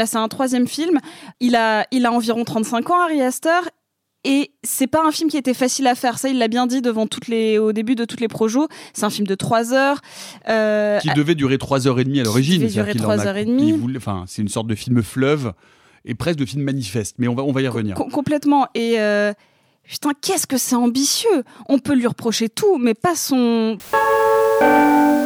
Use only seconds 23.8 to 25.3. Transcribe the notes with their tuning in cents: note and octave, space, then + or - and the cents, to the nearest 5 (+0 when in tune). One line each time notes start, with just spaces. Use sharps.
A4 +20 C#5 +0 A5 -10
B3 +0 D4 +0 G5 -20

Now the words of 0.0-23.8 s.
Là, c'est un troisième film. Il a, il a environ 35 ans, Harry Astor. Et c'est pas un film qui était facile à faire. Ça, il l'a bien dit devant toutes les, au début de toutes les projos. C'est un film de 3 heures. Euh, Qui devait durer 3h30 à l'origine. devait C'est-à-dire durer qu'il en a- trois heures et demie. voulait- Enfin, c'est une sorte de film fleuve et presque de film manifeste. Mais on va, on va y revenir. Com- complètement. Et euh, putain, qu'est-ce que c'est ambitieux On peut lui reprocher tout, mais pas son.